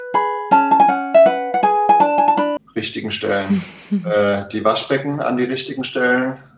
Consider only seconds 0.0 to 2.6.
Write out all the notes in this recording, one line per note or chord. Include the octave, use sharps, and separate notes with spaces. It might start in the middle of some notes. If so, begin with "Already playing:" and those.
Already playing: B4
G#4 B5
C#4 A5
A5
G#5
C#4 F#5
E5
B4 F#5
F#5
G#4 G#5
G#5
D4 A5
G#5
A5
D4 B5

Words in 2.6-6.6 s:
richtigen Stellen, äh, die Waschbecken an die richtigen Stellen,